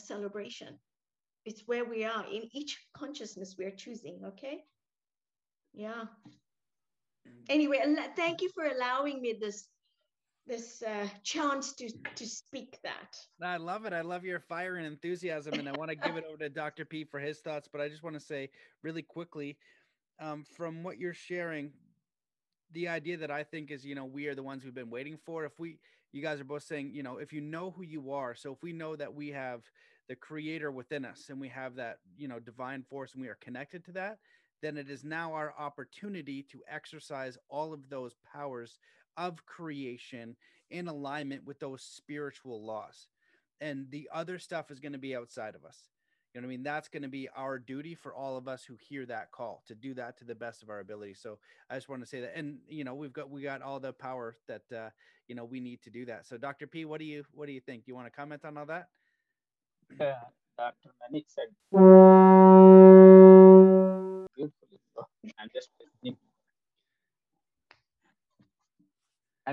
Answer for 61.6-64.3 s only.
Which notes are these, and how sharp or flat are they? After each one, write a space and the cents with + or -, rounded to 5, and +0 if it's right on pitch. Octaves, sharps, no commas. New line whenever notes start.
F#3 +35